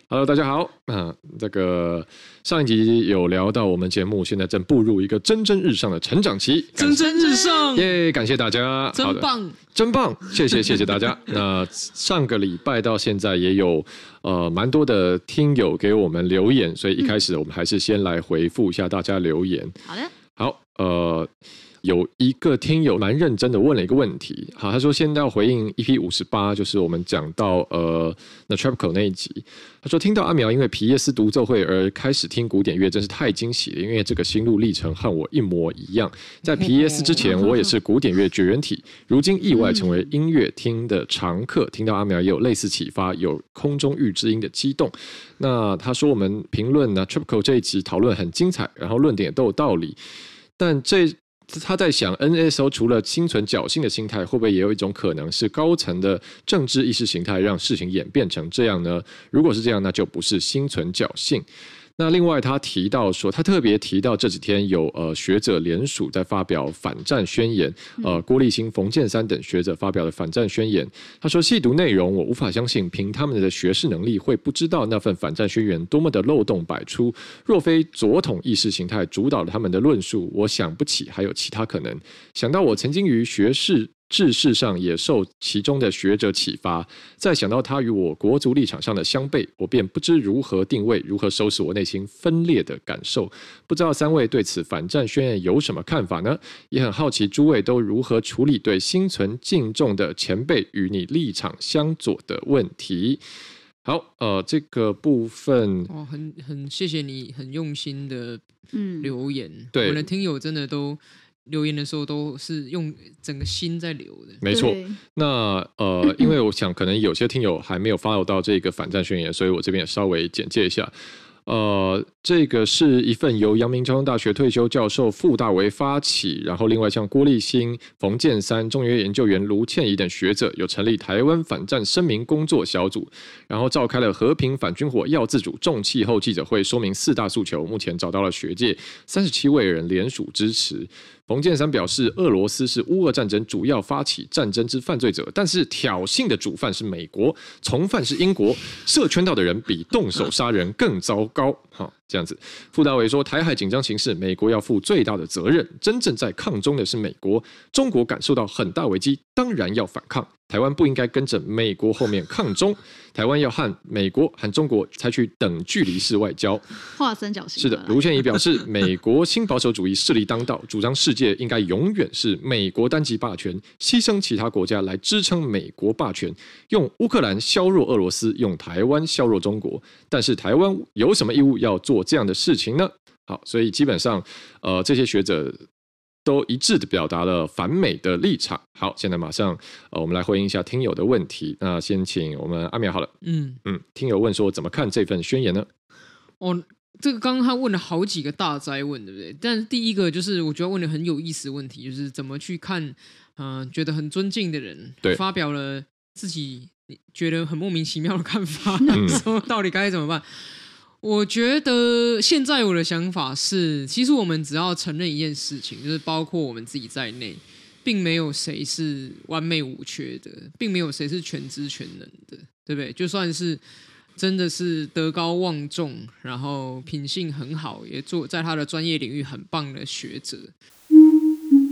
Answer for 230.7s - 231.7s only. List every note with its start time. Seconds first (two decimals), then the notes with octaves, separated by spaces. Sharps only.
230.92 D#4
231.51 C#4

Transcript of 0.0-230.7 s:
Hello，大家好。啊，这个上一集有聊到，我们节目现在正步入一个蒸蒸日上的成长期，蒸蒸日上，耶！感谢大家，真棒，真棒，谢谢谢谢大家。那上个礼拜到现在也有呃蛮多的听友给我们留言，所以一开始我们还是先来回复一下大家留言。嗯、好的，好，呃。有一个听友蛮认真的问了一个问题，好，他说现在要回应 EP 五十八，就是我们讲到呃 The Tropical 那一集，他说听到阿苗因为皮耶斯独奏会而开始听古典乐，真是太惊喜了，因为这个心路历程和我一模一样，在皮耶斯之前，我也是古典乐绝缘体，如今意外成为音乐厅的常客，听到阿苗也有类似启发，有空中遇知音的激动。那他说我们评论呢 Tropical 这一集讨论很精彩，然后论点也都有道理，但这。他在想，NSO 除了心存侥幸的心态，会不会也有一种可能是高层的政治意识形态让事情演变成这样呢？如果是这样，那就不是心存侥幸。那另外，他提到说，他特别提到这几天有呃学者联署在发表反战宣言，呃，郭立新、冯建三等学者发表的反战宣言。他说，细读内容，我无法相信，凭他们的学识能力，会不知道那份反战宣言多么的漏洞百出。若非左统意识形态主导了他们的论述，我想不起还有其他可能。想到我曾经于学识。知识上也受其中的学者启发，再想到他与我国族立场上的相悖，我便不知如何定位，如何收拾我内心分裂的感受。不知道三位对此反战宣言有什么看法呢？也很好奇诸位都如何处理对心存敬重的前辈与你立场相左的问题。好，呃，这个部分哦，很很谢谢你很用心的留言，嗯、对，我的听友真的都。留言的时候都是用整个心在留的，没错。那呃，因为我想可能有些听友还没有 follow 到这个反战宣言，所以我这边也稍微简介一下。呃，这个是一份由阳明交通大学退休教授傅大为发起，然后另外像郭立新、冯建三、中研院研究员卢倩怡等学者有成立台湾反战声明工作小组，然后召开了和平反军火要自主重气候记者会，说明四大诉求。目前找到了学界三十七位人联署支持。冯建三表示，俄罗斯是乌俄战争主要发起战争之犯罪者，但是挑衅的主犯是美国，从犯是英国，设圈套的人比动手杀人更糟糕。哈，这样子，傅大伟说，台海紧张形势，美国要负最大的责任。真正在抗中的是美国，中国感受到很大危机，当然要反抗。台湾不应该跟着美国后面抗中，台湾要和美国和中国采取等距离式外交。画三角形。是的，卢倩仪表示，美国新保守主义势力当道，主张世界应该永远是美国单极霸权，牺牲其他国家来支撑美国霸权，用乌克兰削弱俄罗斯，用台湾削弱中国。但是台湾有什么义务要做这样的事情呢？好，所以基本上，呃，这些学者。都一致的表达了反美的立场。好，现在马上呃，我们来回应一下听友的问题。那先请我们阿苗好了。嗯嗯，听友问说怎么看这份宣言呢？哦，这个刚刚他问了好几个大灾问，对不对？但是第一个就是我觉得问的很有意思的问题，就是怎么去看？嗯、呃，觉得很尊敬的人，对，发表了自己觉得很莫名其妙的看法，嗯、 说到底该怎么办？我觉得现在我的想法是，其实我们只要承认一件事情，就是包括我们自己在内，并没有谁是完美无缺的，并没有谁是全知全能的，对不对？就算是真的是德高望重，然后品性很好，也做在他的专业领域很棒的学者，